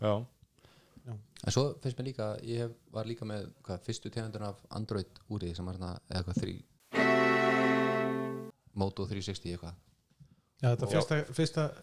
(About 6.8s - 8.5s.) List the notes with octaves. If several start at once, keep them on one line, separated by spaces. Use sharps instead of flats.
C3 A3 C4 F#4 E5